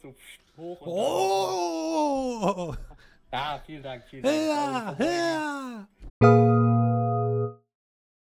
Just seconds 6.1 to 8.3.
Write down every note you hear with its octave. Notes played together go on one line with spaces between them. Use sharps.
A#2 A#3 G#4 B4 F5 D#6